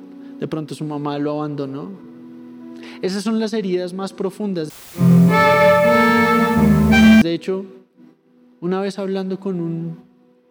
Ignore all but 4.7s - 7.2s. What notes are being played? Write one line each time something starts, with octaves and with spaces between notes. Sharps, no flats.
C3 F3
A4 D5
A#3 A4
D#2 G#3
A3 G5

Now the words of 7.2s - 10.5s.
De hecho, una vez hablando con un